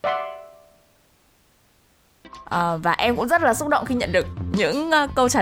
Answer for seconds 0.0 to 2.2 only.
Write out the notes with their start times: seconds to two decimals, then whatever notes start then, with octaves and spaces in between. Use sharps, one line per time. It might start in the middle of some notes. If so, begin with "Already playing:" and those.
0.04 D5 E5 F#5 C6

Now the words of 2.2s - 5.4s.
Ờ, và em cũng rất là xúc động khi nhận được những ờ, câu trả